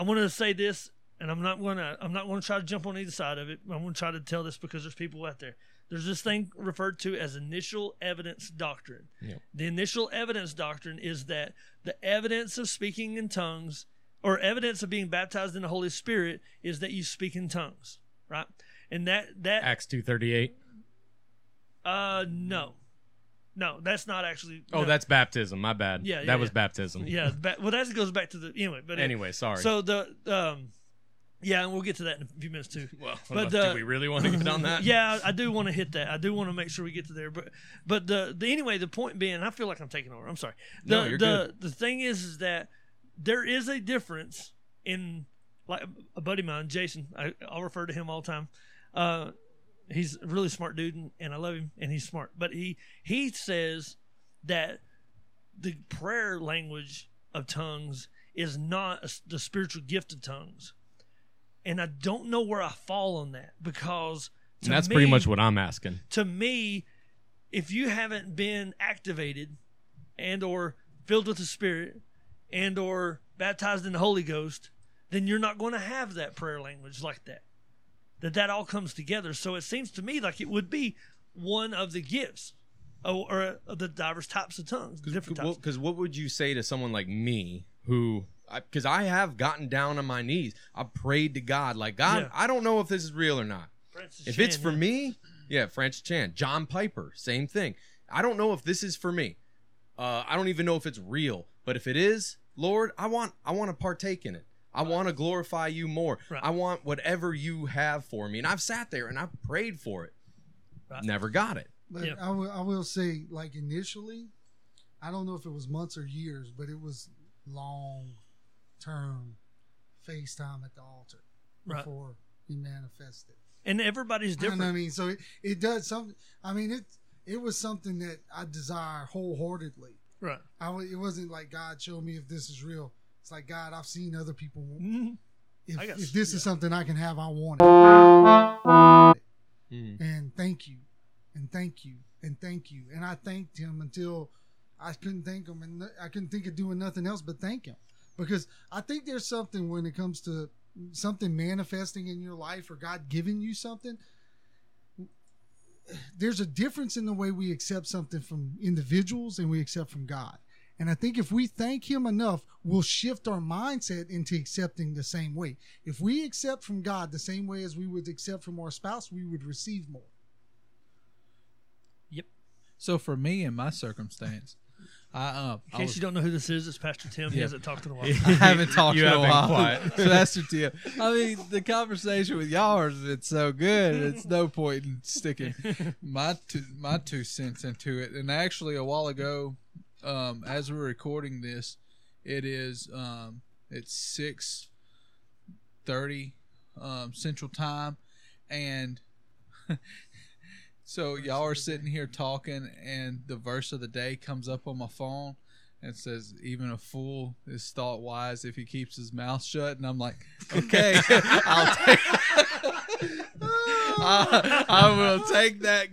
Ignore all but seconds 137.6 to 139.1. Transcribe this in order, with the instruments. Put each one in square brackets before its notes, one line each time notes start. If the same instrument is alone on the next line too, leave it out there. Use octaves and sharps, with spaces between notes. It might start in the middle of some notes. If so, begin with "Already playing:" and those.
Already playing: [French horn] F3
[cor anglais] G#3
A3
[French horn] E3 [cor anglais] B3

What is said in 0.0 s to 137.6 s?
I want to say this, and I'm not going to I'm not going to try to jump on either side of it. I'm going to try to tell this because there's people out there. There's this thing referred to as initial evidence doctrine. Yep. The initial evidence doctrine is that the evidence of speaking in tongues or evidence of being baptized in the Holy Spirit is that you speak in tongues, right? And that that Acts two thirty eight. uh no. No, that's not actually Oh, no. that's baptism. My bad. Yeah, yeah, that was baptism. yeah, well that goes back to the anyway, but Anyway, sorry. So the um yeah, and we'll get to that in a few minutes too. well, but do we really want to get on that? Yeah, I do want to hit that. I do want to make sure we get to there. But but the, the anyway, the point being, I feel like I'm taking over. I'm sorry. The No, you're the the thing is is that there is a difference in like a buddy of mine, Jason. I, I'll refer to him all the time. Uh, he's a really smart dude, and, and I love him, and he's smart. But he he says that the prayer language of tongues is not a, the spiritual gift of tongues, and I don't know where I fall on that because And to that's pretty much what I'm asking. to me, if you haven't been activated and or filled with the Spirit and or baptized in the Holy Ghost, then you're not going to have that prayer language like that. That that all comes together. So it seems to me like it would be one of the gifts or, or of the diverse types of tongues, different types. Because what would you say to someone like me who, because I, have gotten down on my knees, I prayed to God, like God, Yeah. I don't know if this is real or not. Francis If Chan, it's for yeah. me, yeah, Francis Chan, John Piper, same thing. I don't know if this is for me. Uh, I don't even know if it's real, but if it is, Lord, I want I want to partake in it. I want to glorify you more. Right. I want whatever you have for me, and I've sat there and I've prayed for it. Right. Never got it. But Yeah. I will I will say, like initially, I don't know if it was months or years, but it was long term FaceTime at the altar Right. before he manifested. and everybody's You know different. what I mean? So it, it does something. I mean, it it was something that I desire wholeheartedly. Right. I it wasn't like God showed me if this is real. It's like God, I've seen other people. Mhm. If, I got- if this yeah. is something I can have, I want